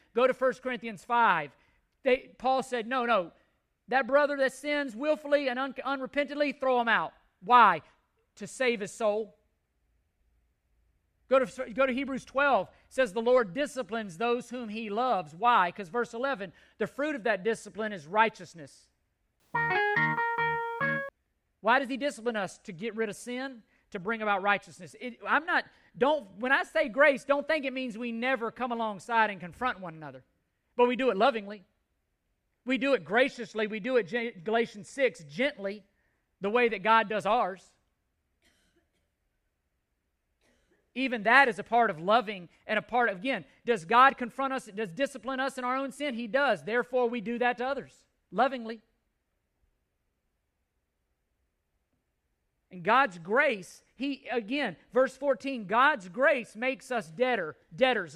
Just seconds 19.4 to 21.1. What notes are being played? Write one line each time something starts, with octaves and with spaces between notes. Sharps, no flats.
D#2 A#4
F#4
G#4
D#3 A#3 A#4
A#4
D#2 A#4
D#3 A#3 C#5